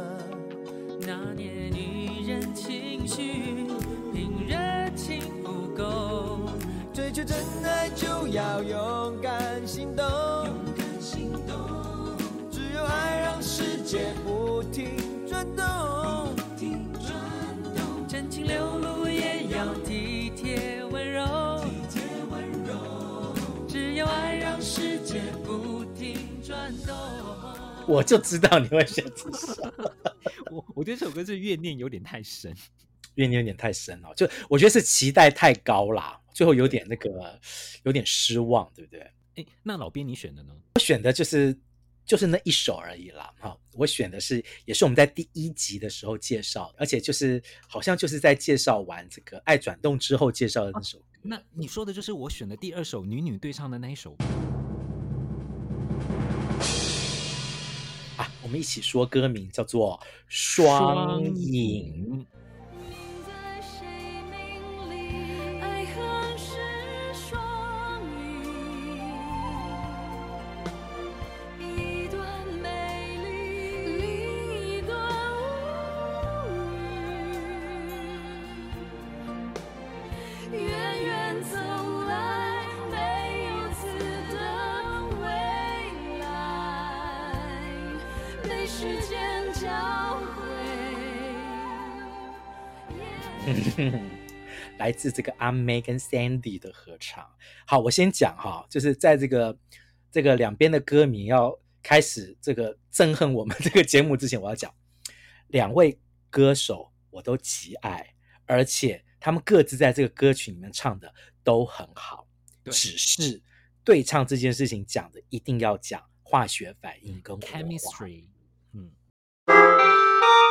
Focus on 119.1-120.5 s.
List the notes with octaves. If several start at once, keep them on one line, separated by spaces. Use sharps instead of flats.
F3 E4 G4 G#4
A4
G4
A#4 A#5 D6 D#6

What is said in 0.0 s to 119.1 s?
那年女人情绪凭热情不够，追求真爱就要勇敢行动。勇敢行动，只有爱让世界不停流露也要体贴温柔。体贴温柔，只有爱让世界不停转动，我就知道你会选这首。我我觉得这首歌是怨念有点太深，怨念有点太深了。就我觉得是期待太高啦，最后有点那个有点失望，对不对？哎，那老编你选的呢？我选的就是就是那一首而已啦。哈，我选的是也是我们在第一集的时候介绍，而且就是好像就是在介绍完这个《爱转动》之后介绍的那首。那你说的就是我选的第二首女女对唱的那一首啊？我们一起说歌名叫做《双影》。来自这个阿妹跟 Sandy 的合唱。好，我先讲哈，就是在这个这个两边的歌迷要开始这个憎恨我们这个节目之前，我要讲两位歌手我都极爱，而且他们各自在这个歌曲里面唱的都很好。只是 对唱这件事情讲的一定要讲化学反应跟 chemistry。嗯，